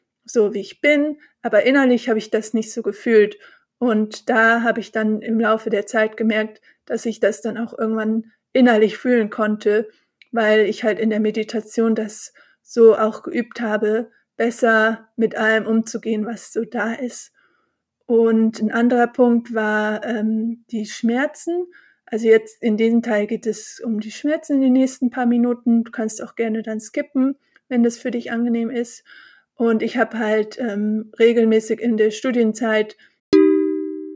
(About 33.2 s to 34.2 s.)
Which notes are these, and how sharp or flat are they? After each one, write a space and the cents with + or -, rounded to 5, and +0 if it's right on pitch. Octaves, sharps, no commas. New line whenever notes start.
D#4 +0 G4 -20